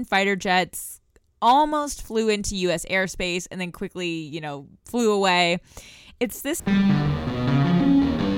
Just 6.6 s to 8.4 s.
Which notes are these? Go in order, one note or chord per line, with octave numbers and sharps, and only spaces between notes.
G3
D3
D#2
B2
C#3
F3
C#4
D#2
G2